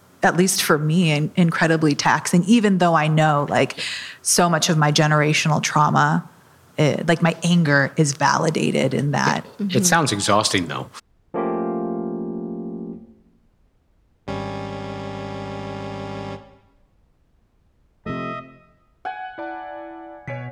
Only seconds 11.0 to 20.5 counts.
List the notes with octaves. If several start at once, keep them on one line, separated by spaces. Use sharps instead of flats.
F3 A3 A#3 C#4 F4 G4
G#1 G3 C#4
C3 F3 A3 D#5 E5 D#6
F#5 G#5
E4 D5 A5
B2 C#5 G#5 B6